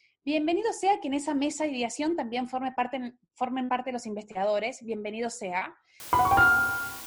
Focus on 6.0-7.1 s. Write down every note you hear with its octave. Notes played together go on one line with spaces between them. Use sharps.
B5
F#5
C#6
G5
F6